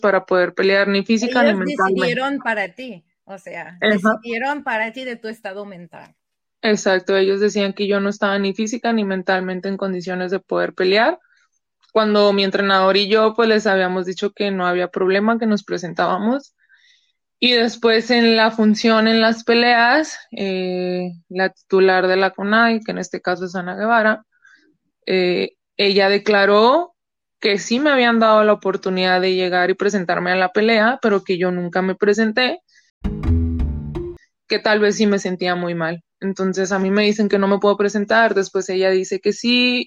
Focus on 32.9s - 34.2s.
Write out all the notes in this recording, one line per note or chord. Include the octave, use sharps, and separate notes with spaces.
D#3 G#3
D#1 E2
D2
F4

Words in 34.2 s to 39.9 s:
que tal vez sí me sentía muy mal. Entonces a mí me dicen que no me puedo presentar, después ella dice que sí